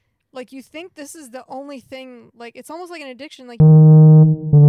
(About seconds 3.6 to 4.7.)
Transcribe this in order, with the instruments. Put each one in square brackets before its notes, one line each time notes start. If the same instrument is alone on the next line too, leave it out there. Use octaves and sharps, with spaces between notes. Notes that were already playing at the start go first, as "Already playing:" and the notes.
Already playing: [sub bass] D#3
D3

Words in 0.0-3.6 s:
like you think this is the only thing like it's almost like an addiction like